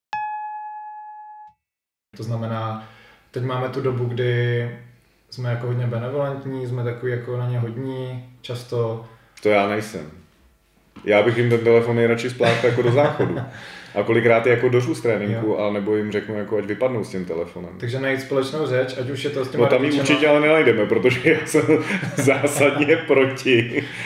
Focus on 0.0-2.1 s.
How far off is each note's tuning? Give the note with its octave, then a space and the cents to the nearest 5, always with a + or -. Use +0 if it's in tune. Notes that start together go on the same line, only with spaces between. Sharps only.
G#5 +35